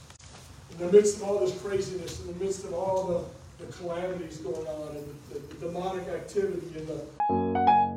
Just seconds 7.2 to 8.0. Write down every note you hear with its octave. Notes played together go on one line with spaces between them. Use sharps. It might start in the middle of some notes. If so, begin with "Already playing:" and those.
Already playing: G#5
F#2 F#3 A#3
F#5
F#1 G#5